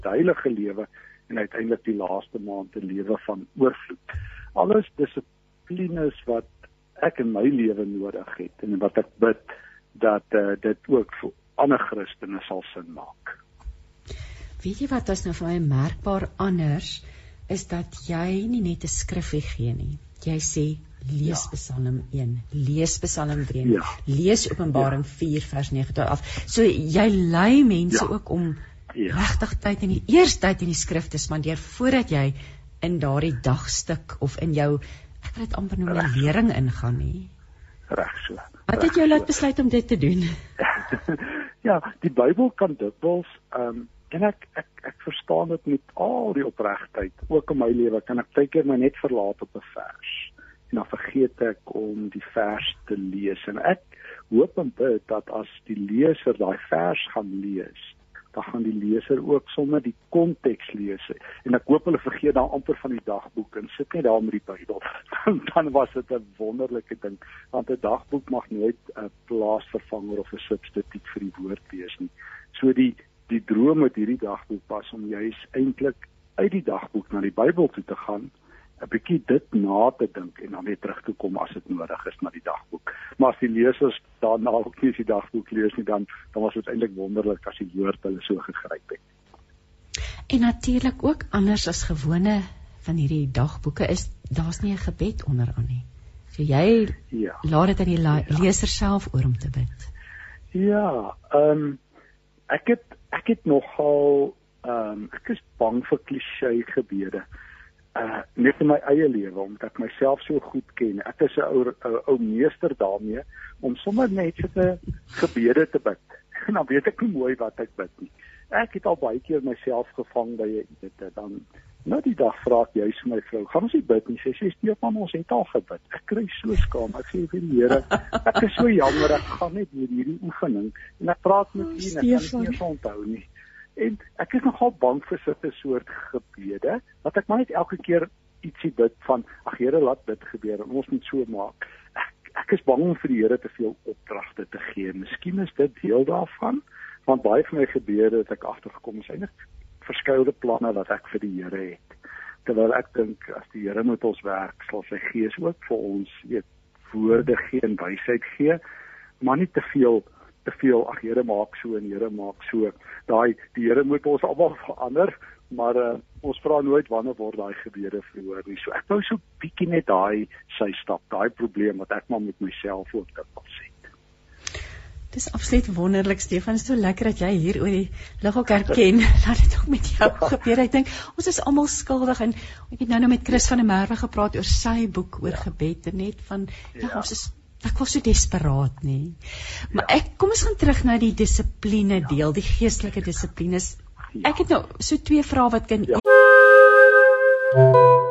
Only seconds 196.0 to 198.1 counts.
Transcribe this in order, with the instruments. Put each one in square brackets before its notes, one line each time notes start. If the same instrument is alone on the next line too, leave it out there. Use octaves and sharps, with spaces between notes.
[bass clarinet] G#4 [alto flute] C5
[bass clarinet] C3
B4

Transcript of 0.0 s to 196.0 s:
heilige lewe en uiteindelik die laaste maand 'n lewe van oorvloed. Alles dissiplines wat ek in my lewe nodig het en wat ek bid dat uh, dit ook ander Christene sal sin maak. Weet jy wat as nou vir my merkbaar anders is dat jy nie net 'n skrifgie gee nie. Jy sê lees ja. Psalm 1, lees Psalm 3, ja. lees Openbaring ja. 4 vers 9 tot af. So jy lei mense ja. ook om ja. regtig tyd in die eerste tyd in die skrif te spandeer voordat jy in daardie dagstuk of in jou ek wil dit amper noem lering ingaan nie. Reg so. Wat het jou laat besluit om dit te doen? Ja, die Bybel kan dikwels ehm um, en ek ek ek verstaan dit met al die opregtheid. Ook in my lewe kan ek baie keer my net verlaat op 'n vers en dan vergeet ek om die vers te lees en ek hoop en bid dat as die leser daai vers gaan lees dan gaan die leser ook sommer die konteks lees en ek hoop hulle vergeet dan amper van die dagboek en sit net daar met die Bybel. Dan was dit 'n wonderlike ding want 'n dagboek mag nooit 'n plaasvervanger of 'n substituut vir die woord wees nie. So die die droom met hierdie dagboek was om juis eintlik uit die dagboek na die Bybel toe te gaan 'n bietjie dit na te dink en dan weer terug te kom as dit nodig is na die dagboek. Maar as die lesers daarna ook nie die dagboek lees nie dan dan was dit eintlik wonderlik as die woord hulle so gegryp het. En natuurlik ook anders as gewone van hierdie dagboeke is daar's nie 'n gebed onderaan nie. So jy ja. laat dit aan die ja. leser self oor om te bid. Ja, ehm um, ek het ek het nogal ehm um, ek is bang vir klisjé gebede uh net in my eie lewe omdat ek myself so goed ken. Ek is 'n ou ou meester daarmee om sommer net 'n gebede te bid. En dan weet ek nie mooi wat ek bid nie. Ek het al baie keer myself gevang by 'n dit dan nou die dag vra ek juis vir my vrou, gaan ons nie bid nie. Sy sê steek maar ons het al gebid. Ek kry so skaam. Ek sê vir die Here, ek is so jammer ek gaan net hierdie oefening en ek praat met u en ek kan nie onthou nie en ek is nogal bang vir sulke soort gebede dat ek maar net elke keer ietsie bid van ag Here laat dit gebeur en ons moet so maak. Ek ek is bang om vir die Here te veel opdragte te gee. Miskien is dit deel daarvan want baie van my gebede het ek agtergekom is eintlik verskeie planne wat ek vir die Here het. Terwyl ek dink as die Here met ons werk, sal sy gees ook vir ons weet woorde gee en wysheid gee, maar nie te veel te veel ag Here maak so en Here maak so. Daai die Here moet ons almal verander, maar uh, ons vra nooit wanneer word daai gebede verhoor nie. So ek wou so bietjie net daai sy stap, daai probleem wat ek maar met myself ook dit sê. Dis absoluut wonderlik Stefan, so lekker dat jy hier oor die Liggelkerk ken. Laat dit ook met jou gebeur. Ek dink ons is almal skuldig en ek het nou nou met Chris van der Merwe gepraat oor sy boek oor ja. gebed en net van ja, ja ons is ek was so desperaat nê. Maar ek kom ons gaan terug na die dissipline ja. deel, die geestelike dissiplines. Ja. Ek het nou so twee vrae wat in ja.